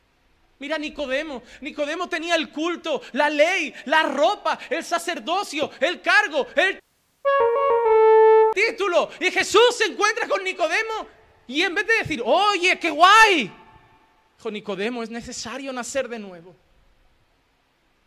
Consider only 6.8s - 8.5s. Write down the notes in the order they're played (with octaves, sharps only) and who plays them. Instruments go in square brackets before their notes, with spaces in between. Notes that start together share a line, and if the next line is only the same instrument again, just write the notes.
[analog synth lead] C#5
A#4
C#5
A#4
A4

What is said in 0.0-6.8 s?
Mira Nicodemo, Nicodemo tenía el culto, la ley, la ropa, el sacerdocio, el cargo, el